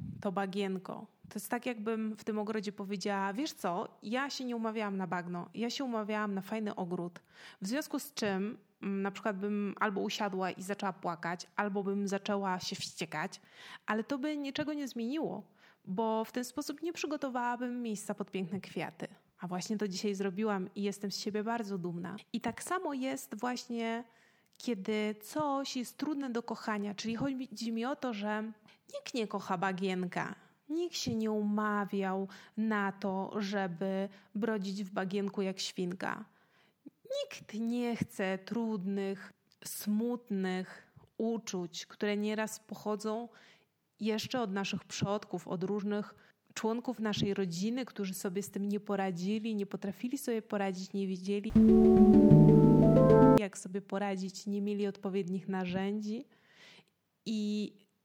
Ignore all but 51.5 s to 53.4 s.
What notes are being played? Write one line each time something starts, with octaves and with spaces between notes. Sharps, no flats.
A3
F#4
F#4
G#3
D4
D#3
A4
B3
E5
C5
A4
C4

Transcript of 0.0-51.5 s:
to bagienko. To jest tak, jakbym w tym ogrodzie powiedziała: Wiesz co, ja się nie umawiałam na bagno, ja się umawiałam na fajny ogród. W związku z czym mm, na przykład bym albo usiadła i zaczęła płakać, albo bym zaczęła się wściekać, ale to by niczego nie zmieniło bo w ten sposób nie przygotowałabym miejsca pod piękne kwiaty. A właśnie to dzisiaj zrobiłam i jestem z siebie bardzo dumna. I tak samo jest właśnie, kiedy coś jest trudne do kochania, czyli chodzi mi o to, że nikt nie kocha bagienka. Nikt się nie umawiał na to, żeby brodzić w bagienku jak świnka. Nikt nie chce trudnych, smutnych uczuć, które nieraz pochodzą jeszcze od naszych przodków, od różnych członków naszej rodziny, którzy sobie z tym nie poradzili, nie potrafili sobie poradzić, nie wiedzieli,